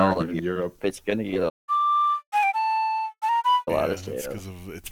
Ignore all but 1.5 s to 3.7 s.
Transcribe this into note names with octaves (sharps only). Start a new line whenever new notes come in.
D6
G#5
G5
A5
A5
A#5
B5